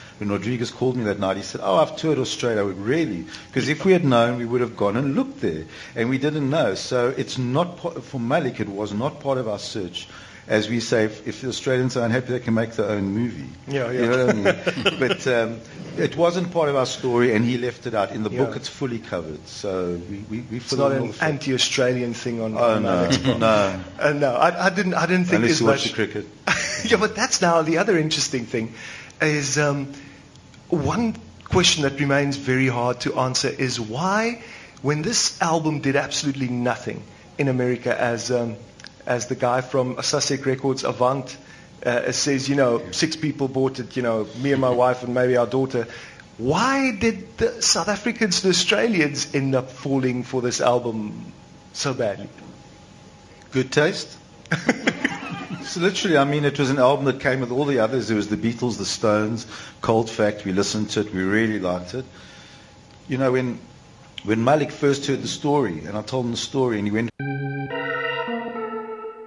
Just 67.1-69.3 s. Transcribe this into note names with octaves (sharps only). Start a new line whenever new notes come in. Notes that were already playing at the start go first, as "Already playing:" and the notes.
C#3 G5
A#4 B4 E5 A#5
A#3
A4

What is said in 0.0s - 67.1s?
when Rodriguez called me that night. He said, oh, I've toured Australia. Would really? Because if we had known, we would have gone and looked there. And we didn't know. So it's not, for Malik, it was not part of our search as we say, if, if, the Australians are unhappy, they can make their own movie. Yeah, yeah. You know what I mean? but um, it wasn't part of our story, and he left it out. In the yeah. book, it's fully covered. So we, we, we It's not an anti-Australian thing on. Oh no, no, uh, no. I, I, didn't. I didn't think Unless as you much. watch the cricket. yeah, but that's now the other interesting thing, is um, one question that remains very hard to answer is why, when this album did absolutely nothing in America as um, as the guy from Sussex Records, Avant, uh, says, you know, six people bought it, you know, me and my wife and maybe our daughter. Why did the South Africans and Australians end up falling for this album so badly? Good taste. so literally, I mean, it was an album that came with all the others. There was the Beatles, the Stones, Cold Fact. We listened to it. We really liked it. You know, when when Malik first heard the story, and I told him the story, and he went